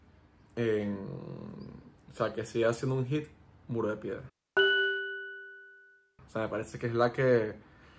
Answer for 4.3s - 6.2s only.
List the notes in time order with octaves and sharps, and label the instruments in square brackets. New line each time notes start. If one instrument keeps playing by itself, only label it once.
[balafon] G4 [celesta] F#6 F#7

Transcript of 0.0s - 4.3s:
en... O sea, que siga siendo un hit, Muro de Piedra.